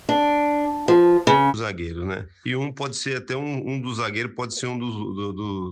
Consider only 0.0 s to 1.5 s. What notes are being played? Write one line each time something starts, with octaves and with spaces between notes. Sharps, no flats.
D4
F3
C#3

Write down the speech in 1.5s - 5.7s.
zagueiros, né? E um pode ser até um, um dos zagueiros, pode ser um dos, do, do,